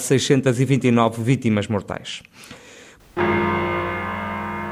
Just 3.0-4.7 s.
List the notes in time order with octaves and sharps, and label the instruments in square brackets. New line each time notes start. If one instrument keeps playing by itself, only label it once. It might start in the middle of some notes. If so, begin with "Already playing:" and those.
[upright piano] G#1 F#2 F3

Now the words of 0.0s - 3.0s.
629 vítimas mortais.